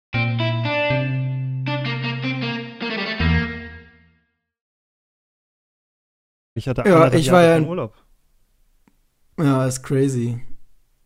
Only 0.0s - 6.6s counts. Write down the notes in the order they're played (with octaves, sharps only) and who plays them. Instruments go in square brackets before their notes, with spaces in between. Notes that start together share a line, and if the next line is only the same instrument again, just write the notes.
[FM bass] A#2 [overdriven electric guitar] C4
[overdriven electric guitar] E4
D4
[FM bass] C3
[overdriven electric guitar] D4
A#3
A#3
C4
A#3
A#3
A3
G3
A3
[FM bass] E2 [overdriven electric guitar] A#3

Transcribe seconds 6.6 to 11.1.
Ich hatte Ja, ich Jahre war ja in- Urlaub. Ja, ist crazy.